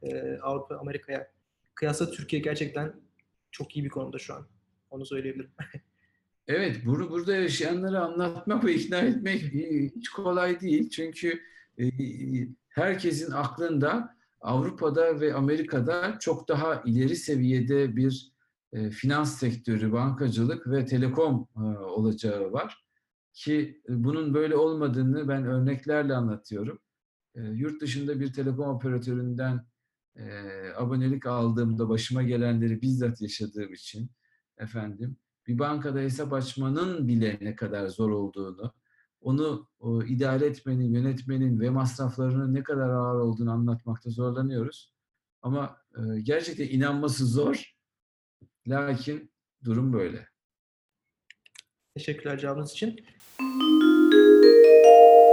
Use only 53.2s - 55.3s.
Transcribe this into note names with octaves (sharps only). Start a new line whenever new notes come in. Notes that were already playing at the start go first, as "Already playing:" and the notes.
C4
D#4
F4
G#4
A#4
D#5
F5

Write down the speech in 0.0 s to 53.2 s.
Ee, Avrupa, Amerika'ya kıyasla Türkiye gerçekten çok iyi bir konumda şu an. Onu söyleyebilirim. Evet, bunu burada yaşayanları anlatmak ve ikna etmek hiç kolay değil. Çünkü e, herkesin aklında Avrupa'da ve Amerika'da çok daha ileri seviyede bir e, finans sektörü, bankacılık ve telekom e, olacağı var. Ki bunun böyle olmadığını ben örneklerle anlatıyorum. Yurt dışında bir telekom operatöründen abonelik aldığımda başıma gelenleri bizzat yaşadığım için efendim bir bankada hesap açmanın bile ne kadar zor olduğunu, onu o, idare etmenin, yönetmenin ve masraflarının ne kadar ağır olduğunu anlatmakta zorlanıyoruz. Ama e, gerçekten inanması zor. Lakin durum böyle. Teşekkürler cevabınız için.